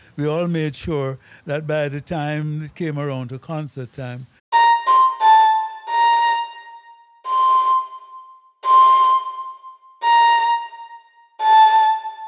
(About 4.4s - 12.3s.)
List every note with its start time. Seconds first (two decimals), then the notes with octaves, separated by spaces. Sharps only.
4.53 A#5
4.87 C6
5.22 A5
5.90 A#5
7.28 C6
8.66 C6
10.04 A#5
11.42 A5